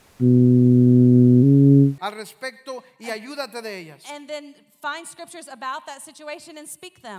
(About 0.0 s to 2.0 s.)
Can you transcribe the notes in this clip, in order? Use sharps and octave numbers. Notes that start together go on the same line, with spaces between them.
B2
C#3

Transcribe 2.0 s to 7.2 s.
al respecto y ayúdate de ellas. and then find scriptures about that situation and speak them.